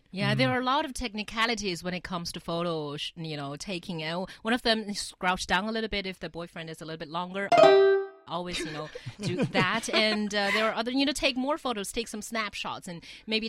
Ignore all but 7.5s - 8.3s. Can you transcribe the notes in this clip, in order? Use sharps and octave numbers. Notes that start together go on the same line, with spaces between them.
F5
D#5
G4